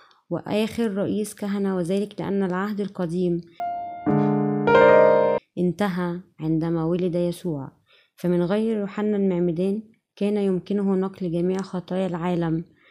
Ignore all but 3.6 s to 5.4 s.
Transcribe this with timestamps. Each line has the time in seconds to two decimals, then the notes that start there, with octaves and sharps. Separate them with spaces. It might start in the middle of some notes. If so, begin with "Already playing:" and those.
Already playing: F5
4.06 D3 G#3
4.67 A#4
4.75 C5
4.81 D5
4.88 D#5